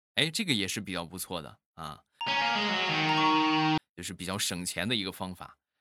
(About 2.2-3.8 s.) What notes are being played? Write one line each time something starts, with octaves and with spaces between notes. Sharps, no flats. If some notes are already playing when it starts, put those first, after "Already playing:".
A#5
C#4 G#5
A#3
G#3
F#3
D#3
A#5
C#6
A#5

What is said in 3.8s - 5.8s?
就是比较省钱的一个方法